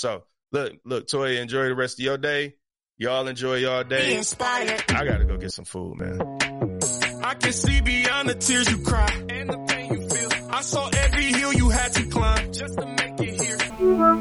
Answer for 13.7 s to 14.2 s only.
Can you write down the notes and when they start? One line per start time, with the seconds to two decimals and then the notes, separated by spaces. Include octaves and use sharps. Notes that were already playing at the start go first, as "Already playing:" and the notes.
Already playing: A3
13.79 F#4
13.97 E4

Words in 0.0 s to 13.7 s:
So look, look, Toya, enjoy the rest of your day. Y'all enjoy y'all Be day. inspired. I gotta go get some food, man. I can see beyond the tears you cry and the pain you feel. I saw every hill you had to climb just to make it here.